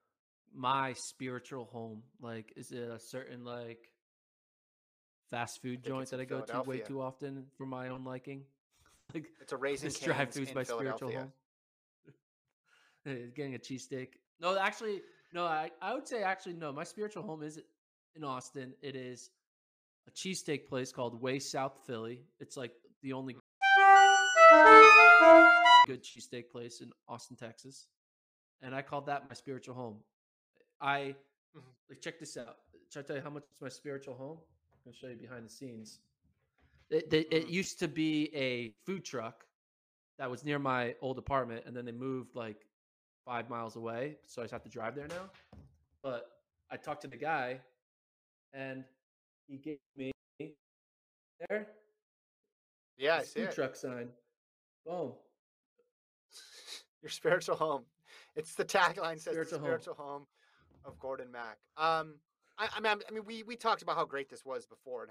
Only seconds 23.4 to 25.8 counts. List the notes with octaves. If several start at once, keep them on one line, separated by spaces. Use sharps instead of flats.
G5
G4
F#6
E5
D#4
A4
D#6
F5
E4
F5
B5